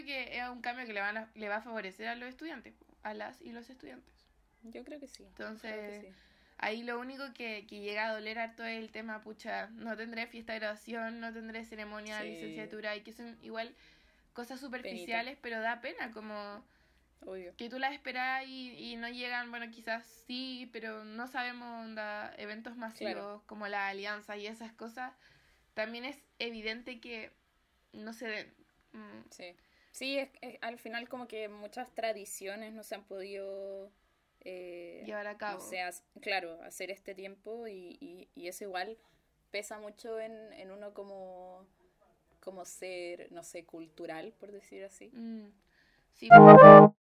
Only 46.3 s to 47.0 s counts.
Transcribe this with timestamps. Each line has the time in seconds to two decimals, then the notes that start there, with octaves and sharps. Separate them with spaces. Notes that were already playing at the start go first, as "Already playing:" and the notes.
46.32 D#3 G#3 F5
46.47 D#5
46.57 C5
46.61 D#3 G#3 D5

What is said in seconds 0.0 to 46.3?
que es un cambio que le, van a- le va a favorecer a los estudiantes, a las y los estudiantes. Yo creo que sí. Entonces, que sí. Ahí lo único que, que llega a doler harto es el tema, pucha, no tendré fiesta de graduación, no tendré ceremonia de Sí. licenciatura, y que son igual cosas superficiales, pero da pena, como Obvio. que tú las esperas y, y no llegan, bueno, quizás sí, pero no sabemos, onda, eventos masivos Claro. como la alianza y esas cosas, también es evidente que no se den. Mm, Sí, sí es, es- al final como que muchas tradiciones no se han podido eh, llevar a cabo. sé, haz- claro, hacer este tiempo y, y, y eso igual pesa mucho en, en uno como, como ser, no sé, cultural, por decir así. Mm, Sí,